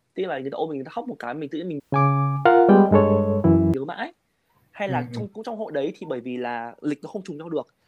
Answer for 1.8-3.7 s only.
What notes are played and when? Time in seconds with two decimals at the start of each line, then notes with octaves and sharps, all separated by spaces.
1.92 C#3 G#5 D6
2.45 F4 A#4 F5 F#5
2.69 G3 G#3 B3 D5 G5
2.91 G2 G#3 A4 C#5
3.44 F#2 E3 E4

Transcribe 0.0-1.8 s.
Tức là người ta ôm mình người ta khóc một cái mình tự nhiên mình